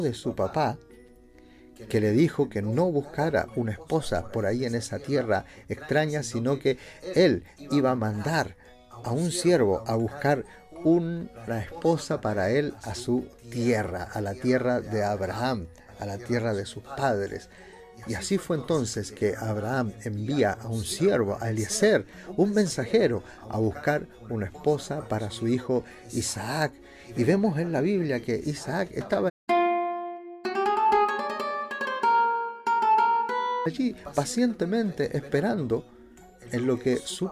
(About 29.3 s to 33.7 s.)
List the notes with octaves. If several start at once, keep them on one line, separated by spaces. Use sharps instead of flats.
F4
F#4
G4
G#4
A4
G#4
C#5
D5
D#5
D5
C#5
C#5
C5
A#4
A#4
A4
A#4
B4